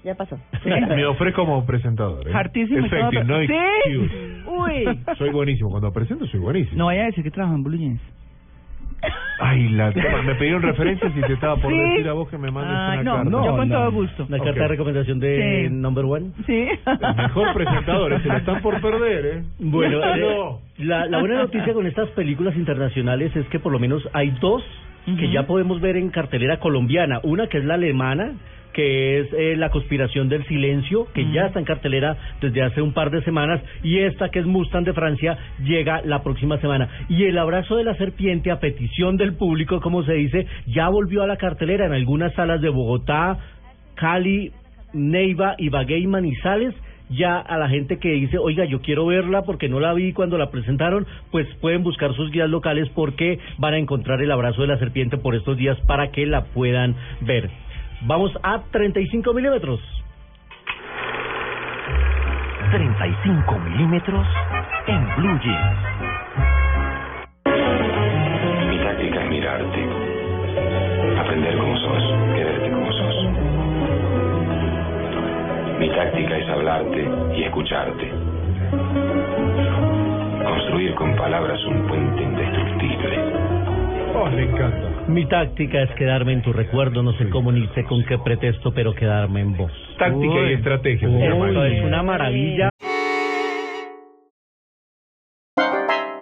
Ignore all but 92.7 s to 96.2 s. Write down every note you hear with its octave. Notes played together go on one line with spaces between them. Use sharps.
D4 F#4 G#4 A4 A#5 B5
C#4 D#4 C5 F5 F#5 C6
G4 D5 G5
E5 G#5 A#5 C6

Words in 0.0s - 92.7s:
Ya pasó. Me ofrezco como presentador. ¿eh? Hartísimo no Sí. excuse. Uy. Soy buenísimo. Cuando presento, soy buenísimo. No vaya a decir que trabaja en Blue Jeans. Ay, la me pidieron referencias y te estaba por Sí. decir a vos que me mandes Ay, una no, carta. no. Yo con todo gusto. la Ok. carta de recomendación de Sí. number one Sí. El mejor presentador, se lo están por perder, ¿eh? bueno eh, no. la, la buena noticia con estas películas internacionales es que por lo menos hay dos que ya podemos ver en cartelera colombiana. Una que es la alemana que es eh, La conspiración del silencio, que ya está en cartelera desde hace un par de semanas, y esta que es Mustang de Francia llega la próxima semana. Y El abrazo de la serpiente, a petición del público, como se dice, ya volvió a la cartelera en algunas salas de Bogotá, Cali, Neiva, Ibagué y Manizales, ya a la gente que dice, oiga, yo quiero verla porque no la vi cuando la presentaron, pues pueden buscar sus guías locales porque van a encontrar el abrazo de la serpiente por estos días para que la puedan ver. Vamos a 35 milímetros. 35 milímetros en Blue Jeans. Mi táctica es hablarte y escucharte. Construir con palabras un puente indestructible. Oh, le encanta. Mi táctica es quedarme en tu recuerdo, no sé cómo ni sé con qué pretexto, pero quedarme en vos. Táctica y estrategia. Uy, es una maravilla.